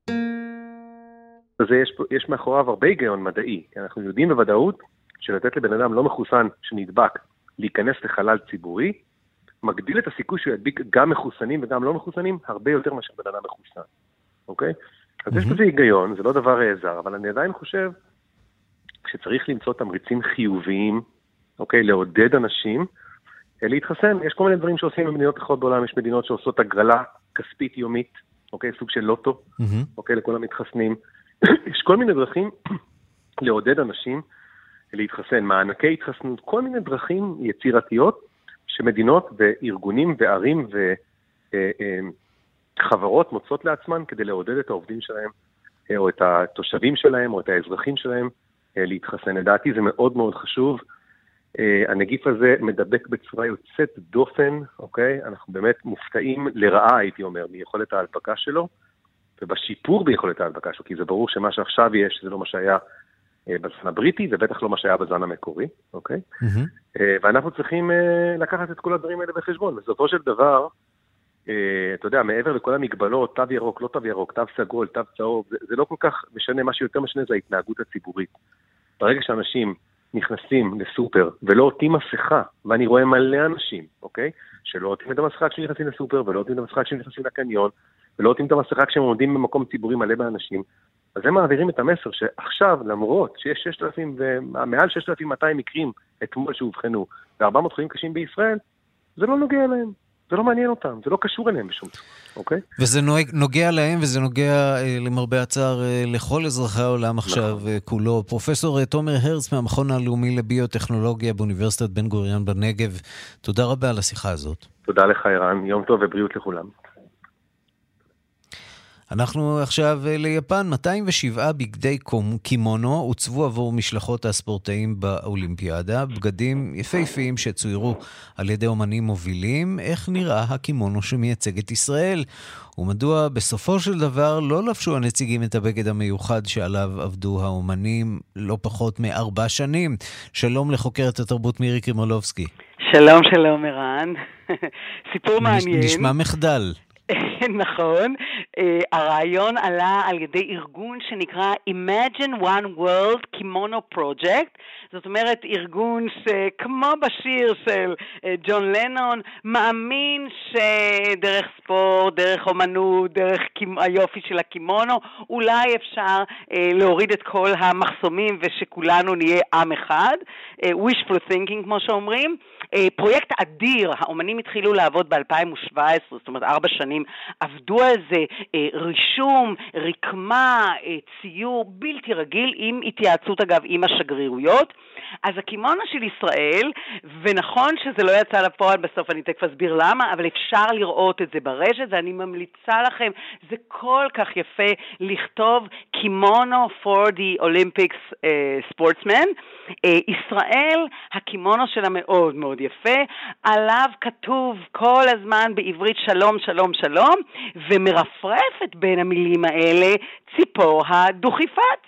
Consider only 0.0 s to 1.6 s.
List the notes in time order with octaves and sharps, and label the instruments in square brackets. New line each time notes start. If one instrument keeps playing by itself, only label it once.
[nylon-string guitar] A#3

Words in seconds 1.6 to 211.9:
הזה, יש, יש מאחוריו הרבה היגיון מדעי, כי אנחנו יודעים בוודאות שלתת לבן אדם לא מחוסן שנדבק להיכנס לחלל ציבורי, מגדיל את הסיכוי שהוא ידביק גם מחוסנים וגם לא מחוסנים הרבה יותר מאשר בן אדם מחוסן, אוקיי? אז יש בזה היגיון, זה לא דבר זר, אבל אני עדיין חושב שצריך למצוא תמריצים חיוביים, אוקיי? לעודד אנשים להתחסן. יש כל מיני דברים שעושים במדינות אחרות בעולם, יש מדינות שעושות הגרלה כספית יומית, אוקיי? סוג של לוטו, אוקיי? לכל המתחסנים. יש כל מיני דרכים לעודד אנשים להתחסן, מענקי התחסנות, כל מיני דרכים יצירתיות שמדינות וארגונים וערים וחברות אה, אה, מוצאות לעצמן כדי לעודד את העובדים שלהם, אה, או את התושבים שלהם, או את האזרחים שלהם להתחסן. לדעתי זה מאוד מאוד חשוב. הנגיף הזה מדבק בצורה יוצאת דופן, אוקיי? אנחנו באמת מופתעים לרעה, הייתי אומר, מיכולת ההדבקה שלו, ובשיפור ביכולת ההדבקה שלו, כי זה ברור שמה שעכשיו יש זה לא מה שהיה בזן הבריטי, ובטח לא מה שהיה בזן המקורי, אוקיי? Mm-hmm. ואנחנו צריכים אה, לקחת את כל הדברים האלה בחשבון. בסופו של דבר, אתה יודע, מעבר לכל המגבלות, תו ירוק, לא תו ירוק, תו סגול, תו צהוב, זה, זה לא כל כך משנה, מה שיותר משנה זה ההתנהגות הציבורית. ברגע שאנשים נכנסים לסופר ולא עוטים מסכה, ואני רואה מלא אנשים, אוקיי? שלא עוטים את המסכה כשהם נכנסים לסופר, ולא עוטים את המסכה כשהם נכנסים לקניון, ולא עוטים את המסכה כשהם עומדים במקום ציבורי מלא באנשים, אז הם מעבירים את המסר שעכשיו, למרות שיש 6,000 ומעל 6,200 מקרים אתמול שאובחנו, ו-400 חולים קשים בישראל, זה לא נוגע אליהם. זה לא מעניין אותם, זה לא קשור אליהם בשום צורה, אוקיי? וזה נוג, נוגע להם וזה נוגע, אה, למרבה הצער, אה, לכל אזרחי העולם עכשיו נכון. אה, כולו. פרופסור תומר הרץ מהמכון הלאומי לביוטכנולוגיה באוניברסיטת בן גוריון בנגב, תודה רבה על השיחה הזאת. תודה לך, ערן. יום טוב ובריאות לכולם. אנחנו עכשיו אה, ליפן, 207 בגדי קימונו הוצבו עבור משלחות הספורטאים באולימפיאדה, בגדים יפהפיים שצוירו על ידי אומנים מובילים. איך נראה הקימונו שמייצג את ישראל? ומדוע בסופו של דבר לא לבשו הנציגים את הבגד המיוחד שעליו עבדו האומנים לא פחות מארבע שנים? שלום לחוקרת התרבות מירי קרימולובסקי. שלום, שלום, ערן. סיפור מעניין. נשמע מחדל. נכון. Uh, הרעיון עלה על ידי ארגון שנקרא Imagine One World Kimono Project, זאת אומרת ארגון שכמו בשיר של uh, ג'ון לנון, מאמין שדרך ספורט, דרך אומנות, דרך היופי של הקימונו, אולי אפשר uh, להוריד את כל המחסומים ושכולנו נהיה עם אחד, wishful thinking כמו שאומרים. Uh, פרויקט אדיר, האומנים התחילו לעבוד ב-2017, זאת אומרת ארבע שנים עבדו על זה, אה, רישום, רקמה, אה, ציור בלתי רגיל, עם התייעצות אגב עם השגרירויות. אז הקימונה של ישראל, ונכון שזה לא יצא לפועל בסוף, אני תכף אסביר למה, אבל אפשר לראות את זה ברשת, ואני ממליצה לכם, זה כל כך יפה לכתוב קימונו for the Olympics uh, sportsman. Uh, ישראל, הקימונו שלה מאוד מאוד יפה, עליו כתוב כל הזמן בעברית שלום, שלום, שלום, ומרפרפת בין המילים האלה ציפור הדוכיפת,